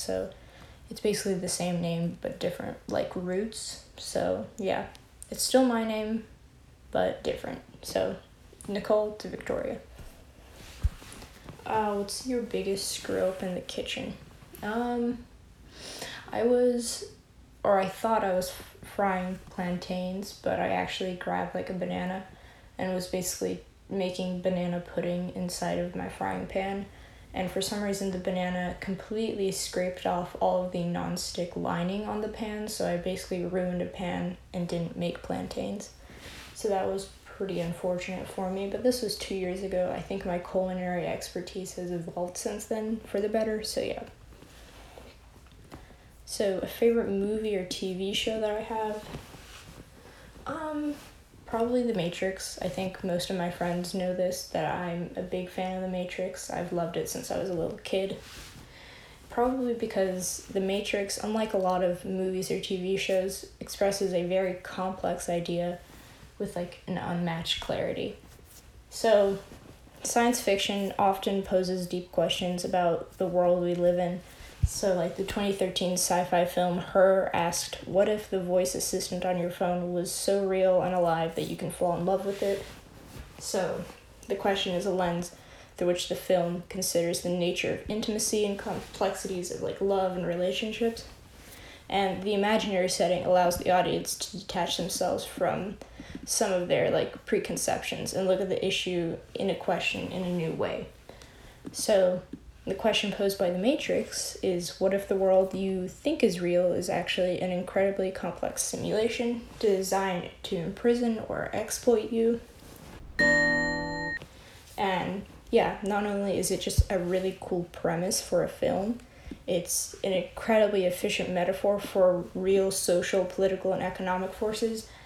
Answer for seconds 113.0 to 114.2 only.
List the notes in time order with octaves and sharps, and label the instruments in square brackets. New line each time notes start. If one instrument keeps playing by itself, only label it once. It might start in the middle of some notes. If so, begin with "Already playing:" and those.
[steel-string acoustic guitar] E3 B3 D4 [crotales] A#6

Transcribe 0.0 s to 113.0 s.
So it's basically the same name but different like roots. So yeah, it's still my name, but different. So Nicole to Victoria. Uh, what's your biggest screw up in the kitchen? Um, I was, or I thought I was frying plantains, but I actually grabbed like a banana and was basically making banana pudding inside of my frying pan. And for some reason, the banana completely scraped off all of the non-stick lining on the pan, so I basically ruined a pan and didn't make plantains. So that was pretty unfortunate for me, but this was two years ago. I think my culinary expertise has evolved since then for the better, so yeah. So, a favorite movie or TV show that I have? Um, probably The Matrix. I think most of my friends know this that I'm a big fan of The Matrix. I've loved it since I was a little kid. Probably because The Matrix, unlike a lot of movies or TV shows, expresses a very complex idea with like an unmatched clarity. So, science fiction often poses deep questions about the world we live in. So, like the 2013 sci fi film Her asked, What if the voice assistant on your phone was so real and alive that you can fall in love with it? So, the question is a lens through which the film considers the nature of intimacy and complexities of like love and relationships. And the imaginary setting allows the audience to detach themselves from some of their like preconceptions and look at the issue in a question in a new way. So, the question posed by the Matrix is what if the world you think is real is actually an incredibly complex simulation designed to imprison or exploit you?